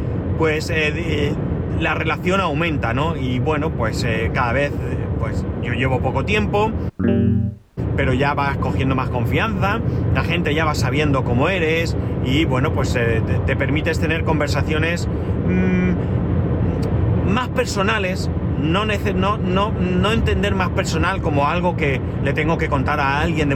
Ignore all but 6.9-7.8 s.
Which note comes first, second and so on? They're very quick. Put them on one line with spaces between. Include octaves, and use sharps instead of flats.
F#2 A#2 G3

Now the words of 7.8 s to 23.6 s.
pero ya vas cogiendo más confianza, la gente ya va sabiendo cómo eres y bueno, pues eh, te, te, permites tener conversaciones mmm, más personales, no, no entender más personal como algo que le tengo que contar a alguien de